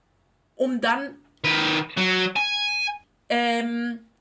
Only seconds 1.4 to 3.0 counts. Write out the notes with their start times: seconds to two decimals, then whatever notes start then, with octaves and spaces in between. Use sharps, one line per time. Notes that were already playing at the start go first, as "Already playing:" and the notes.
1.44 D#3 B4
1.98 F#3
2.36 G#5